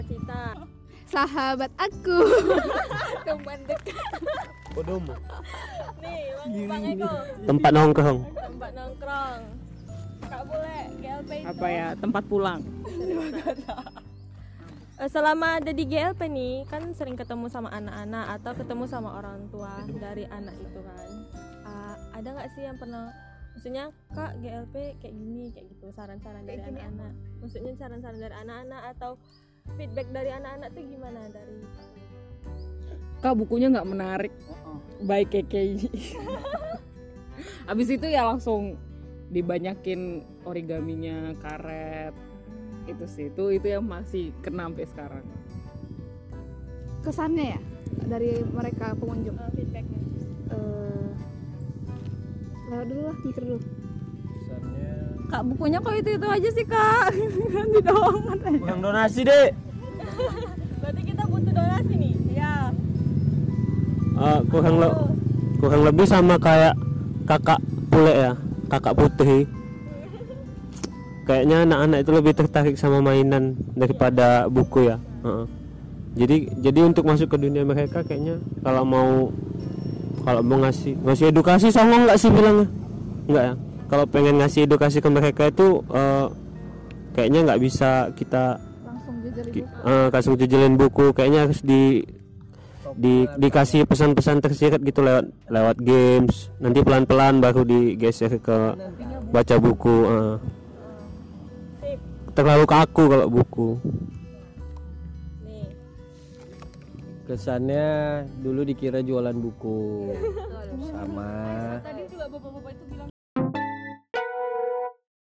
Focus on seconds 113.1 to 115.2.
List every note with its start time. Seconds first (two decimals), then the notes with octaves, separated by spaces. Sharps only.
113.36 B2 D#3 F3 A#3 C4
113.54 G#2 C#4 A5 A6 B6
114.14 A#4 B4 F#5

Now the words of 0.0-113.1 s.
cita sahabat aku. Teman dekat bodohmu. Nih bang bang Eko. tempat nongkrong. Tempat nongkrong. Kak boleh GLP itu apa ya tempat pulang. Eh, selama ada di GLP nih kan sering ketemu sama anak-anak atau ketemu sama orang tua dari anak itu kan. Ah, ada nggak sih yang pernah maksudnya kak GLP kayak gini kayak gitu saran-saran dari anak-anak. Maksudnya saran-saran dari anak-anak atau feedback dari anak-anak tuh gimana dari? Kak bukunya nggak menarik. Baik keke habis itu ya langsung dibanyakin origaminya karet. Itu sih itu itu yang masih kena sampai sekarang. Kesannya ya dari mereka pengunjung? Uh, feedbacknya. Eh, lewat dulu lah mikir dulu kak bukunya kok itu itu aja sih kak? Ganti dong kurang donasi deh berarti kita butuh donasi nih ya Eh, kurang le- kurang lebih sama kayak kakak bule ya kakak putih. Kayaknya anak-anak itu lebih tertarik sama mainan daripada buku ya. Heeh. jadi jadi untuk masuk ke dunia mereka kayaknya kalau mau kalau mau ngasih ngasih edukasi songong nggak sih bilangnya? Nggak ya kalau pengen ngasih edukasi ke mereka itu eh, kayaknya nggak bisa kita langsung eh, langsung jejelin buku. Kayaknya harus di di dikasih pesan-pesan tersirat gitu lewat lewat games. Nanti pelan-pelan baru digeser ke baca buku sip. Terlalu kaku kalau buku kesannya dulu dikira jualan buku. Sama. Tadi juga bapak-bapak itu bilang